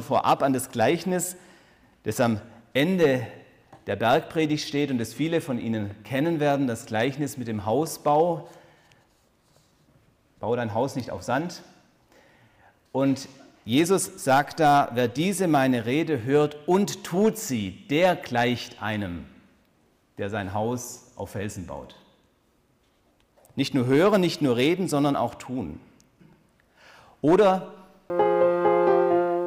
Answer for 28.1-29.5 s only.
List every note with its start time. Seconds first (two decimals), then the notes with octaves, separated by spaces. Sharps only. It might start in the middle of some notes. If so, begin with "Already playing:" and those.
Already playing: F3
28.19 G#4
28.41 C5
28.65 G#4
28.87 G4
29.11 F4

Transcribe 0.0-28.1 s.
vorab an das Gleichnis, das am Ende der Bergpredigt steht und das viele von Ihnen kennen werden, das Gleichnis mit dem Hausbau. Bau dein Haus nicht auf Sand. Und Jesus sagt da, wer diese meine Rede hört und tut sie, der gleicht einem, der sein Haus auf Felsen baut. Nicht nur hören, nicht nur reden, sondern auch tun. Oder